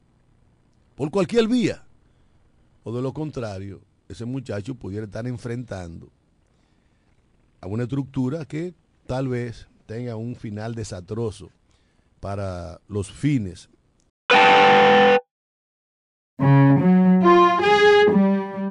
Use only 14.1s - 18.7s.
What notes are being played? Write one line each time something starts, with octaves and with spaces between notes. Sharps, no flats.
B4 F#5 G5 A5
C#3
F#3
F4
G#4
G3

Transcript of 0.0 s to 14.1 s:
por cualquier vía. O de lo contrario, ese muchacho pudiera estar enfrentando a una estructura que tal vez tenga un final desastroso para los fines